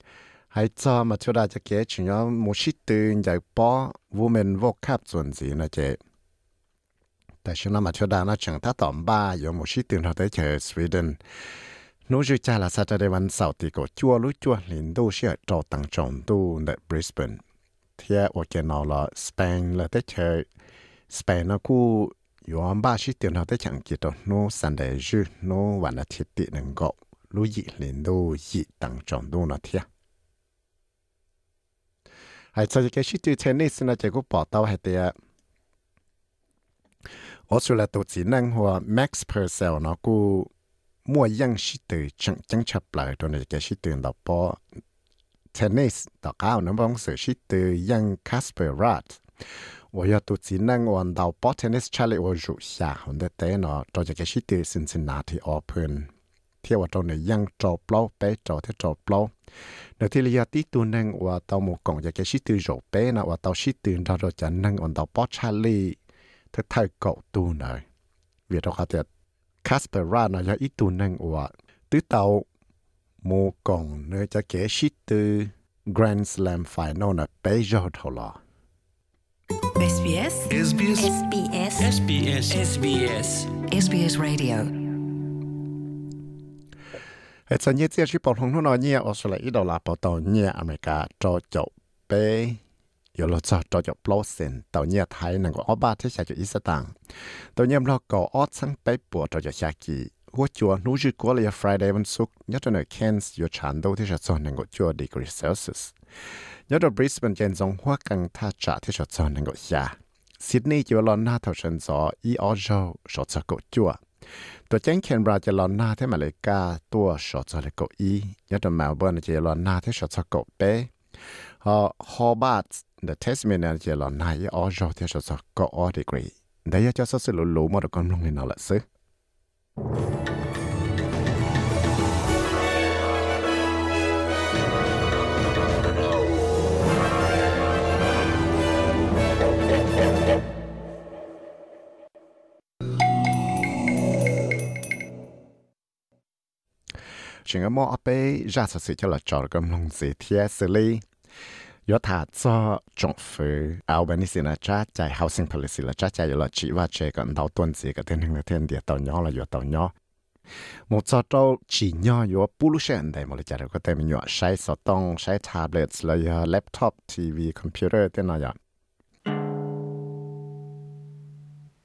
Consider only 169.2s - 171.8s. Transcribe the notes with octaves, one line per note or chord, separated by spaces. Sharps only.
D3 G#3